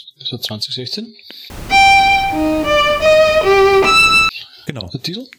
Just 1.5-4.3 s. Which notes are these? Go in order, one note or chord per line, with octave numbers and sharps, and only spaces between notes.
G5
D#4
D5
D#5
G4
E6